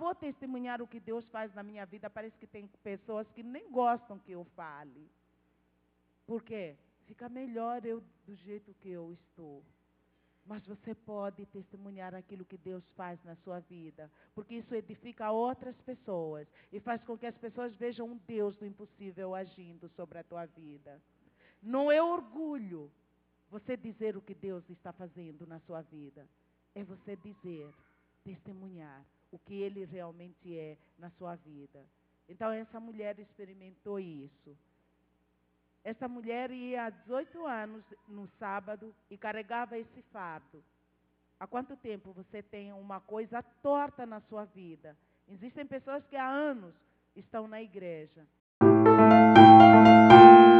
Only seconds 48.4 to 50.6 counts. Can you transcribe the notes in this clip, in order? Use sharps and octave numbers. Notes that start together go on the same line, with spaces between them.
A2 G4
A4
A3
F5
A2 G5
F5
A3
F5
A#2 G5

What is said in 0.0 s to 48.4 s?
vou testemunhar o que Deus faz na minha vida. Parece que tem pessoas que nem gostam que eu fale. Por quê? Fica melhor eu do jeito que eu estou. Mas você pode testemunhar aquilo que Deus faz na sua vida, porque isso edifica outras pessoas e faz com que as pessoas vejam um Deus do impossível agindo sobre a tua vida. Não é orgulho você dizer o que Deus está fazendo na sua vida, é você dizer, testemunhar o que Ele realmente é na sua vida. Então essa mulher experimentou isso. Essa mulher ia há 18 anos no sábado e carregava esse fardo. Há quanto tempo você tem uma coisa torta na sua vida? Existem pessoas que há anos estão na igreja,